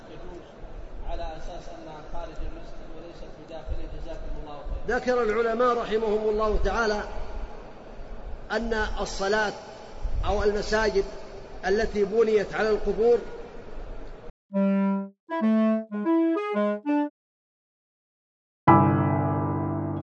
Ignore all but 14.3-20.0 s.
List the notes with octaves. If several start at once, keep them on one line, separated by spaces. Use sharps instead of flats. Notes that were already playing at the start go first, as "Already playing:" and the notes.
G3
E4
A3
G#3
E4
G#4
G#3
D4
G1 C2 G#5 B5 D6 E6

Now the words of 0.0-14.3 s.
تجوز على أساس أنها خارج المسجد وليست بداخله جزاكم الله خيرا. ذكر العلماء رحمهم الله تعالى أن الصلاة أو المساجد التي بنيت على القبور